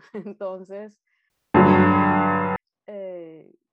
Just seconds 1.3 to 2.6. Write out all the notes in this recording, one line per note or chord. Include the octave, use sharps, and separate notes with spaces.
G2 D3 F#3